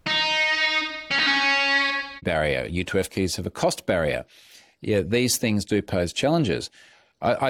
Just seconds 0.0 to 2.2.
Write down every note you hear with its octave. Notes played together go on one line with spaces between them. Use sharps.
D#4
C#4
D#4
C#4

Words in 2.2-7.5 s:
barrier. U2F keys have a cost barrier. Yeah, these things do pose challenges. I, I